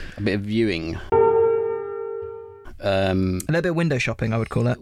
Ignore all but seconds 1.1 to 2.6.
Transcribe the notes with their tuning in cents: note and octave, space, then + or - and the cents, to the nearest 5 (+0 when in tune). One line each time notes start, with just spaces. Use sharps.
G4 +45 A#4 -45